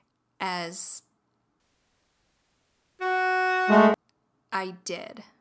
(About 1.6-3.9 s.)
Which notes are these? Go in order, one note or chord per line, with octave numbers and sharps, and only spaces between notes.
F#4
G#3 A3